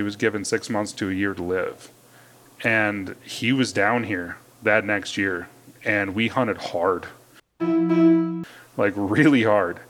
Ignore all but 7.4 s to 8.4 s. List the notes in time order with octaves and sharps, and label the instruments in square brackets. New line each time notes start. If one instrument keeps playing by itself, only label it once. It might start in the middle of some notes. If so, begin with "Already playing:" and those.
[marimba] F3 [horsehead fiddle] E4
[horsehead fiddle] E4